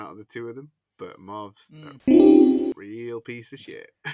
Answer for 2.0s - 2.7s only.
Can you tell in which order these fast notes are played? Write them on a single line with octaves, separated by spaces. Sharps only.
C4 D#4 F4 C#4 G4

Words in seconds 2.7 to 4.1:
real piece of shit.